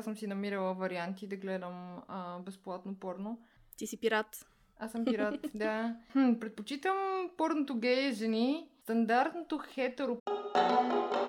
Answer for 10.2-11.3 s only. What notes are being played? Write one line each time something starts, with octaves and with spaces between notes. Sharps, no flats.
G#4
F#3 F#4 A4
B3
F4 G#4
A4 C5 D5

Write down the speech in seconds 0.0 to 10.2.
съм си намирала варианти да гледам а, безплатно порно. Ти си пират. Аз съм пират, да. Хм, предпочитам порното гей жени. Стандартното хетеро